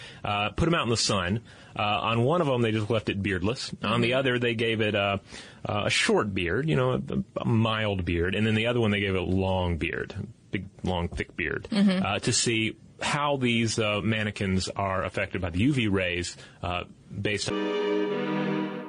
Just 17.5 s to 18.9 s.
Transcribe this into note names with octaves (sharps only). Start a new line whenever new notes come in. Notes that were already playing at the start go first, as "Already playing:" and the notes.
Already playing: G3 B3 D#4 G#4 D5
D#3 G3 B3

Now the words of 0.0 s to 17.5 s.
uh, put them out in the sun. Uh, on one of them, they just left it beardless. Mm-hmm. On the mm-hmm. other, they gave it a, a short beard, you know, a, a mild beard, and then the other one they gave it a long beard big, long, thick beard, mm-hmm. uh, to see how these uh, mannequins are affected by the UV rays uh, based